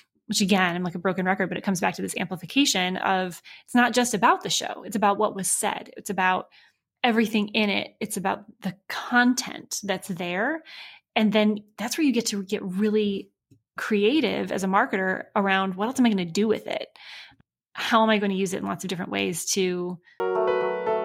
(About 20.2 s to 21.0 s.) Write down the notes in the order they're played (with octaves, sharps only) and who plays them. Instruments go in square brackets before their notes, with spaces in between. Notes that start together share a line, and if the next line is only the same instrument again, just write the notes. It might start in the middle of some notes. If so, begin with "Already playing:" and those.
Already playing: [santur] F#3 [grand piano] A#4
[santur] A3
[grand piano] B4
[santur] F#3
[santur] A3 [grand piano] A4